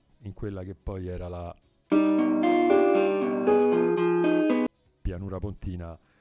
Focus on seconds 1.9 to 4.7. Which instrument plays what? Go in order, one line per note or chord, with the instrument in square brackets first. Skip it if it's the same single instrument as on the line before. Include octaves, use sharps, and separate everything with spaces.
[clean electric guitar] G3 [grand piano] D#4
[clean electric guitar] B2
F4
[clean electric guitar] D4 [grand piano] G4
[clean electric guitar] G3
B2
[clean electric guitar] B3 [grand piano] G#4
[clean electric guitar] F3
F3
D#4
B3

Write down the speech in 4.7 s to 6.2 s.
pianura pontina